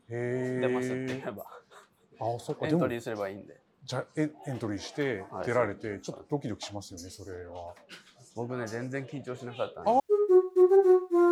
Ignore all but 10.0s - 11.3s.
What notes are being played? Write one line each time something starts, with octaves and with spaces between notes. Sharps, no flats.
G#4
F#4
F#4
G4
F#4
F4